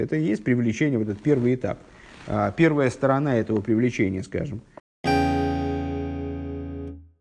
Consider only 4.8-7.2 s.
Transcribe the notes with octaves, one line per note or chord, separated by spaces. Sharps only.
E2 C#3 G5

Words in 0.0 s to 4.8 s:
Это и есть привлечение, вот этот первый этап. А, первая сторона этого привлечения, скажем,